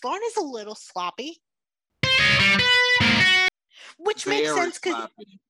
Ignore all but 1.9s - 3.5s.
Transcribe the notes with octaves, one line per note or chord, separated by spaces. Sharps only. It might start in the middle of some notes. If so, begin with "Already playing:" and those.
C5
C#5 D#5
G3
B4
G#2 A#3
F#4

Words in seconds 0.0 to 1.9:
Sloan is a little sloppy,